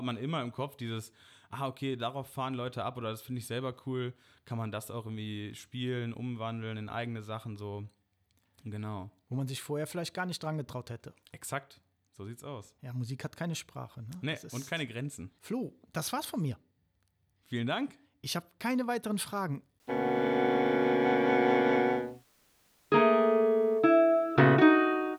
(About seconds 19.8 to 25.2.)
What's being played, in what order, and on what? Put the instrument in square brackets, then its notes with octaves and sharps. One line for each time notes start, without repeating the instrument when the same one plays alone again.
[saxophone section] D2 B2 A#3 C#4 F#5
[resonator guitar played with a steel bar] A3 A#3 G#4
E4
A#2 C#3 A3 B3 F#4
D#4 F#4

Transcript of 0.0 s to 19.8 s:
man immer im Kopf dieses, ah, okay, darauf fahren Leute ab oder das finde ich selber cool. Kann man das auch irgendwie spielen, umwandeln in eigene Sachen so. Genau. Wo man sich vorher vielleicht gar nicht dran getraut hätte. Exakt. So sieht's aus. Ja, Musik hat keine Sprache. Ne? Nee, und keine Grenzen. Flo, das war's von mir. Vielen Dank. Ich habe keine weiteren Fragen.